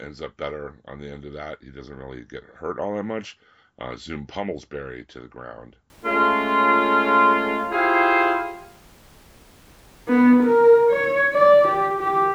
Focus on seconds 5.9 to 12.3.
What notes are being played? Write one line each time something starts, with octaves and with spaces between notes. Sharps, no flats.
G#3 A3 C#4 F4
E4 F4 G4 G#4 C5 F5
B3
A#4
C#5
D5
G4
G4